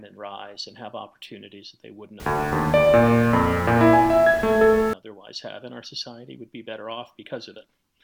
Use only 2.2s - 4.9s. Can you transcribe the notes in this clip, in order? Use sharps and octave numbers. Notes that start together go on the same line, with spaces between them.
D2
D#2
D5
A#2
F2
A#2
E4
G#5
E5
G#6
A3
A4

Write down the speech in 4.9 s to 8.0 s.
otherwise have, and our society would be better off because of it.